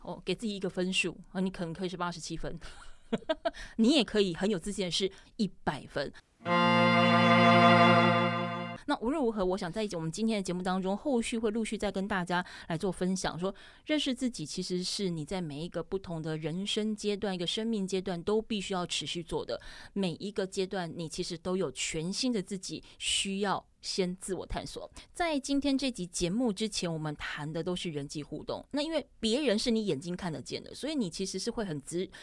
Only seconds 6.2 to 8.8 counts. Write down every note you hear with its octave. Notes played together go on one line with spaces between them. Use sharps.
A#2 F3 F5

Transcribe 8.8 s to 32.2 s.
那无论如何，我想在我们今天的节目当中，后续会陆续再跟大家来做分享。说认识自己，其实是你在每一个不同的人生阶段、一个生命阶段都必须要持续做的。每一个阶段，你其实都有全新的自己需要。先自我探索。在今天这集节目之前，我们谈的都是人际互动。那因为别人是你眼睛看得见的，所以你其实是会很直，